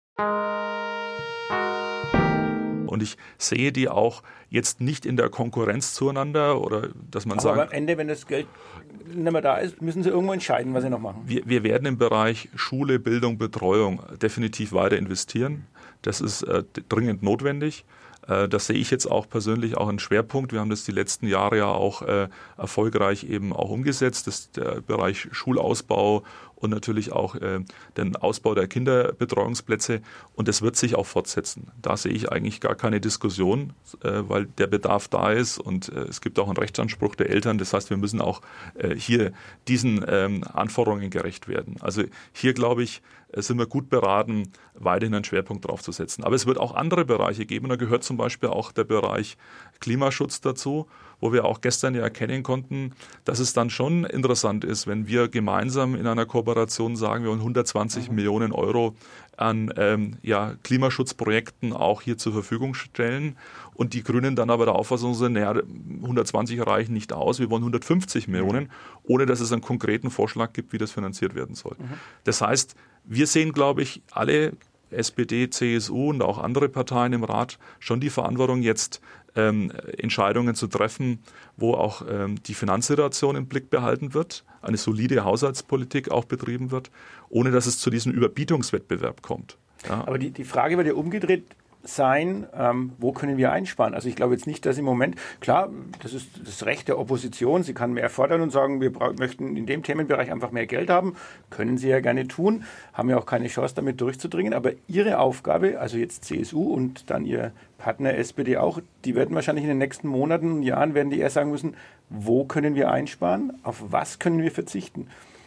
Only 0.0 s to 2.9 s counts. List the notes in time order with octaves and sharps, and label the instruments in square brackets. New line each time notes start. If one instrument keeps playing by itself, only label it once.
[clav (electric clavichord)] G#3 [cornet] A#4
[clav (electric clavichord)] G#3 F#4
[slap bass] D#3 A3 B3 [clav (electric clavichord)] G4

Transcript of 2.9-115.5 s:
Und ich sehe die auch jetzt nicht in der Konkurrenz zueinander oder dass man sagt. Aber am Ende, wenn das Geld nicht mehr da ist, müssen Sie irgendwo entscheiden, was Sie noch machen. Wir, wir werden im Bereich Schule, Bildung, Betreuung definitiv weiter investieren. Das ist äh, dringend notwendig. Äh, das sehe ich jetzt auch persönlich auch einen Schwerpunkt. Wir haben das die letzten Jahre ja auch äh, erfolgreich eben auch umgesetzt. Das ist der Bereich Schulausbau und natürlich auch äh, den Ausbau der Kinderbetreuungsplätze. Und das wird sich auch fortsetzen. Da sehe ich eigentlich gar keine Diskussion, äh, weil der Bedarf da ist und äh, es gibt auch einen Rechtsanspruch der Eltern. Das heißt, wir müssen auch äh, hier diesen ähm, Anforderungen gerecht werden. Also hier glaube ich, äh, sind wir gut beraten, weiterhin einen Schwerpunkt drauf zu setzen. Aber es wird auch andere Bereiche geben. Da gehört zum Beispiel auch der Bereich Klimaschutz dazu, wo wir auch gestern ja erkennen konnten, dass es dann schon interessant ist, wenn wir gemeinsam in einer Kooperation sagen, wir wollen 120 mhm. Millionen Euro an ähm, ja, Klimaschutzprojekten auch hier zur Verfügung stellen und die Grünen dann aber der Auffassung sind, naja, 120 reichen nicht aus, wir wollen 150 Millionen, mhm. ohne dass es einen konkreten Vorschlag gibt, wie das finanziert werden soll. Mhm. Das heißt, wir sehen, glaube ich, alle SPD, CSU und auch andere Parteien im Rat schon die Verantwortung, jetzt ähm, Entscheidungen zu treffen, wo auch ähm, die Finanzsituation im Blick behalten wird, eine solide Haushaltspolitik auch betrieben wird, ohne dass es zu diesem Überbietungswettbewerb kommt. Ja. Aber die, die Frage wird ja umgedreht sein, ähm, wo können wir einsparen. Also ich glaube jetzt nicht, dass im Moment, klar, das ist das Recht der Opposition, sie kann mehr fordern und sagen, wir möchten in dem Themenbereich einfach mehr Geld haben, können sie ja gerne tun, haben ja auch keine Chance damit durchzudringen, aber ihre Aufgabe, also jetzt CSU und dann ihr Partner SPD auch, die werden wahrscheinlich in den nächsten Monaten und Jahren, werden die eher sagen müssen, wo können wir einsparen, auf was können wir verzichten.